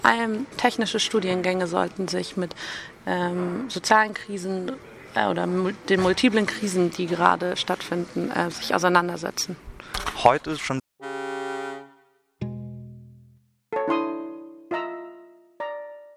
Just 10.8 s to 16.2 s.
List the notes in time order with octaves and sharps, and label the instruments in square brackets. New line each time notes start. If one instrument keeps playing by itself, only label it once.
[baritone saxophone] C#3 [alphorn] G4
[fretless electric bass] E2 B2 G#3
[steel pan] A4 C#5
D4 E4 C6 D#6
F4 D#5 E5 A#5 E6
D5 A#5